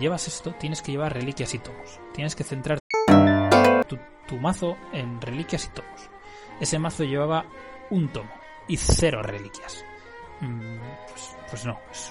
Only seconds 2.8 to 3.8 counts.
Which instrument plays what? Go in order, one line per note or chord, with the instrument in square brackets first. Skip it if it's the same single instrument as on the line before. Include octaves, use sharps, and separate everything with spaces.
[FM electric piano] A4 C#7
[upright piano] G2 [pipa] B2 F#3 E5 [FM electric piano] D#3
[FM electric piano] A6
[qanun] A3 B3 C5 [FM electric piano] D5 F5 G5
[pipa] B4